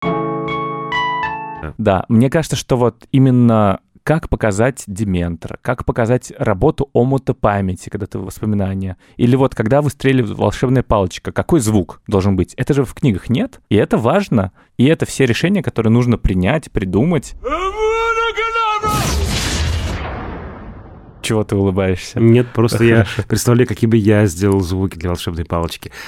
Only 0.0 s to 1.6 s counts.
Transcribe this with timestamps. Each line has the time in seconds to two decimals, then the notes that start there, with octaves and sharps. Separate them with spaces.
0.02 C#3 E3 A3 C#4 G#4 C#6
0.48 C#6
0.92 B5
1.23 A5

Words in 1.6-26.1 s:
Его. Да. да. Мне кажется, что вот именно как показать дементора, как показать работу омута памяти, когда ты воспоминания. Или вот когда выстреливает волшебная палочка, какой звук должен быть? Это же в книгах нет, и это важно. И это все решения, которые нужно принять, придумать. Чего ты улыбаешься? Нет, просто я представляю, какие бы я сделал звуки для волшебной палочки.